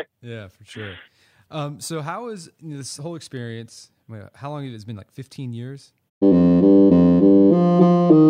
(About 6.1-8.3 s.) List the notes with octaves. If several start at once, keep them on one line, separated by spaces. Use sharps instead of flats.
G2
F2
G2
F2
G2
F3
F3
D#3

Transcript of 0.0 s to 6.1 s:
Yeah, for sure. Um, so how is you know, this whole experience? How long has it been? Like 15 years